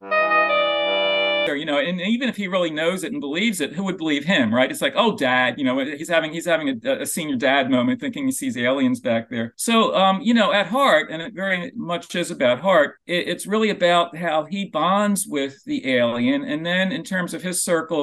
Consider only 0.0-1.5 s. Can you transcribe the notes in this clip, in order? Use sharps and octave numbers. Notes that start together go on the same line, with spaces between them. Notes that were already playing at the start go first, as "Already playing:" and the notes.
Already playing: G2
D#5
E3
D#5
E3 D5
G2
E3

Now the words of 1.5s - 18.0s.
Or, you know, and even if he really knows it and believes it, who would believe him, right? It's like, oh, dad, you know, he's having he's having a, a senior dad moment, thinking he sees aliens back there. So, um, you know, at heart, and it very much is about heart, it, it's really about how he bonds with the alien, and then in terms of his circle